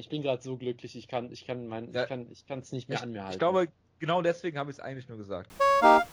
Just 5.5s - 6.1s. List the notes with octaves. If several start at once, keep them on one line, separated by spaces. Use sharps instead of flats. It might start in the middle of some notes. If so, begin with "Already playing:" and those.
C#5
A#3 D#4 G4 F5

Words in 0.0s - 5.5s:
Ich bin gerade so glücklich, ich kann, ich kann mein, ja. ich kann, ich kann es nicht mehr ich, an mir halten. Ich glaube, genau deswegen habe ich es eigentlich nur gesagt.